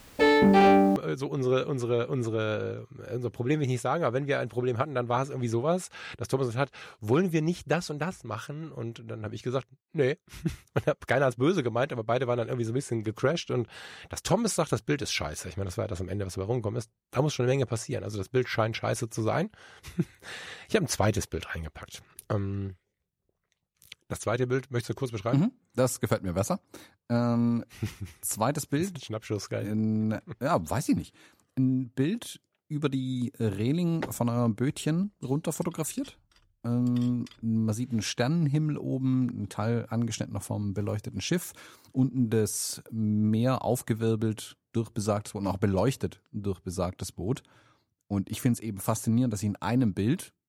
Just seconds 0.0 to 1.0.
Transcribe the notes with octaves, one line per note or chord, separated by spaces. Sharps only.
D4 A4
G3
G4
D4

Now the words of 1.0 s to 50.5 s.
so unsere, unsere, unsere, unser Problem will ich nicht sagen, aber wenn wir ein Problem hatten, dann war es irgendwie sowas, dass Thomas hat, wollen wir nicht das und das machen? Und dann habe ich gesagt, nee. Und hab keiner als böse böse gemeint, aber beide waren dann irgendwie so ein bisschen gecrashed und dass Thomas sagt, das Bild ist scheiße. Ich meine, das war ja das am Ende, was dabei rumgekommen ist. Da muss schon eine Menge passieren. Also das Bild scheint scheiße zu sein. ich habe ein zweites Bild reingepackt. Ähm, das zweite Bild möchtest du kurz beschreiben? Mhm, das gefällt mir besser. Ähm, zweites Bild. Schnappschuss, geil. In, ja, weiß ich nicht. Ein Bild über die Reling von einem Bötchen runter fotografiert. Ähm, man sieht einen Sternenhimmel oben, ein Teil angeschnitten noch vom beleuchteten Schiff, unten das Meer aufgewirbelt durch besagtes Boot und auch beleuchtet durch besagtes Boot. Und ich finde es eben faszinierend, dass ich in einem Bild,